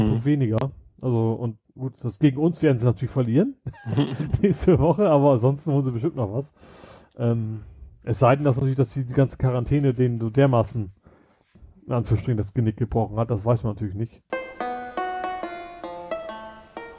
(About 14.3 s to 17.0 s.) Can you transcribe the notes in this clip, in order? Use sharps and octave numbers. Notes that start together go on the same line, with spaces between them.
C5
B3
F#4
F#4
F4
F3
E5
A3
A#4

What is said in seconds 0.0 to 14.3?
einen Punkt weniger. Also, und gut, das gegen uns werden sie natürlich verlieren. Nächste Woche, aber ansonsten holen sie bestimmt noch was. Ähm, es sei denn, dass natürlich, dass die, die ganze Quarantäne denen so dermaßen in Anführungsstrichen das Genick gebrochen hat, das weiß man natürlich nicht.